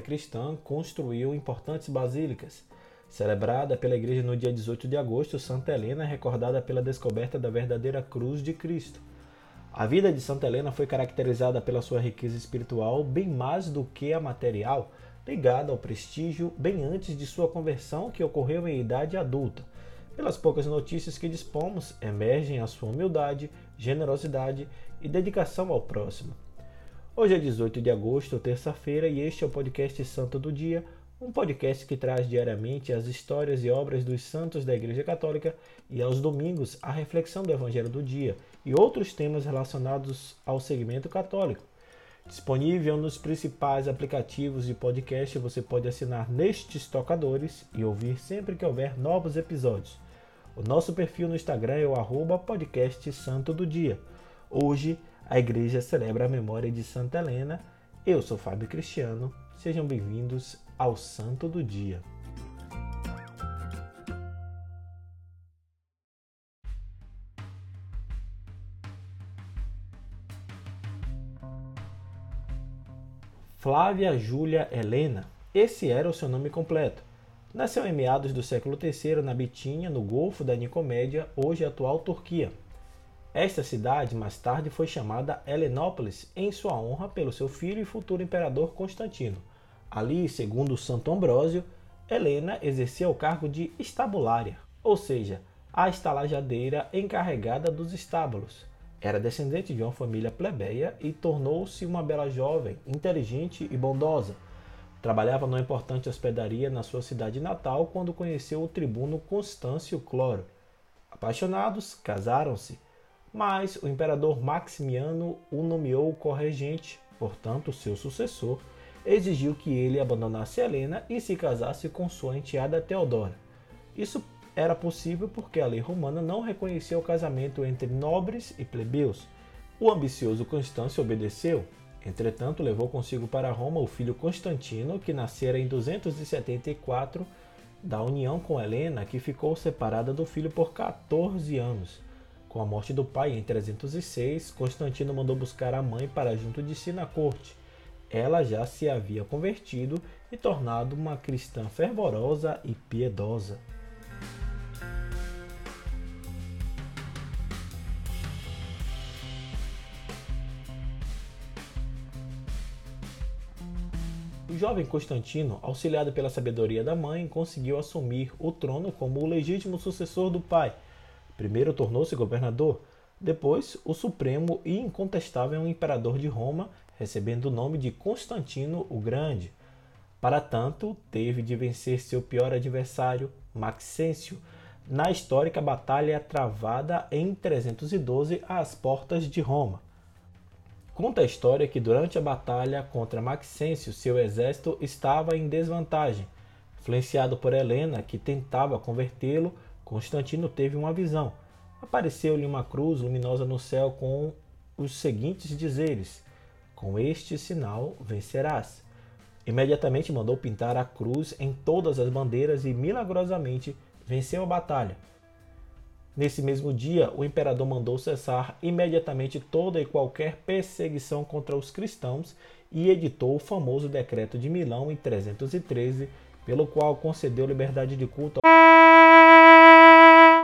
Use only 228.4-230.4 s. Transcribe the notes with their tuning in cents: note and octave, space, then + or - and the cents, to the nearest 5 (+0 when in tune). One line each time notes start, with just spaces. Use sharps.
E4 -15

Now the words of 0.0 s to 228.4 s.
cristã, construiu importantes basílicas. Celebrada pela igreja no dia 18 de agosto, Santa Helena é recordada pela descoberta da verdadeira cruz de Cristo. A vida de Santa Helena foi caracterizada pela sua riqueza espiritual, bem mais do que a material, ligada ao prestígio bem antes de sua conversão, que ocorreu em idade adulta. Pelas poucas notícias que dispomos, emergem a sua humildade, generosidade e dedicação ao próximo. Hoje é 18 de agosto, terça-feira, e este é o podcast Santo do Dia, um podcast que traz diariamente as histórias e obras dos santos da Igreja Católica e aos domingos a reflexão do Evangelho do Dia e outros temas relacionados ao segmento católico. Disponível nos principais aplicativos de podcast, você pode assinar nestes tocadores e ouvir sempre que houver novos episódios. O nosso perfil no Instagram é o podcast Santo do Dia. Hoje a igreja celebra a memória de Santa Helena. Eu sou Fábio Cristiano. Sejam bem-vindos ao Santo do Dia. Flávia Júlia Helena. Esse era o seu nome completo. Nasceu em meados do século III na Bitínia, no Golfo da Nicomédia, hoje atual Turquia. Esta cidade mais tarde foi chamada Helenópolis em sua honra pelo seu filho e futuro imperador Constantino. Ali, segundo Santo Ambrósio, Helena exercia o cargo de estabulária, ou seja, a estalajadeira encarregada dos estábulos. Era descendente de uma família plebeia e tornou-se uma bela jovem, inteligente e bondosa Trabalhava numa importante hospedaria na sua cidade natal quando conheceu o tribuno Constâncio Cloro. Apaixonados, casaram-se, mas o imperador Maximiano o nomeou corregente, portanto, seu sucessor, exigiu que ele abandonasse Helena e se casasse com sua enteada Teodora. Isso era possível porque a lei romana não reconhecia o casamento entre nobres e plebeus. O ambicioso Constâncio obedeceu, Entretanto, levou consigo para Roma o filho Constantino, que nascera em 274, da união com Helena, que ficou separada do filho por 14 anos. Com a morte do pai em 306, Constantino mandou buscar a mãe para junto de si na corte. Ela já se havia convertido e tornado uma cristã fervorosa e piedosa. O jovem Constantino, auxiliado pela sabedoria da mãe, conseguiu assumir o trono como o legítimo sucessor do pai. Primeiro tornou-se governador, depois o supremo e incontestável imperador de Roma, recebendo o nome de Constantino o Grande. Para tanto, teve de vencer seu pior adversário, Maxêncio, na histórica batalha travada em 312 às portas de Roma. Conta a história que durante a batalha contra Maxêncio, seu exército estava em desvantagem. Influenciado por Helena, que tentava convertê-lo, Constantino teve uma visão. Apareceu-lhe uma cruz luminosa no céu com os seguintes dizeres: Com este sinal vencerás. Imediatamente mandou pintar a cruz em todas as bandeiras e milagrosamente venceu a batalha. Nesse mesmo dia, o imperador mandou cessar imediatamente toda e qualquer perseguição contra os cristãos e editou o famoso Decreto de Milão em 313, pelo qual concedeu liberdade de culto